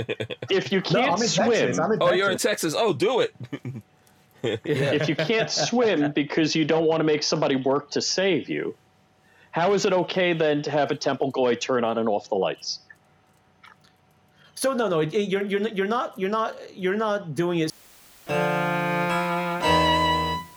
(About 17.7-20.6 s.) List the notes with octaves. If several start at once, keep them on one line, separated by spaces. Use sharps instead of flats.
D3 F3
E4
E2 D#3 D#4 B5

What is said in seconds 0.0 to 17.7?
If you can't I'm swim, Texas. Oh, you're in Texas. Texas. Oh, do it. if you can't swim because you don't want to make somebody work to save you, how is it okay then to have a temple goy turn on and off the lights? So no, no, it, it- you're you're you're not you're not you're not doing it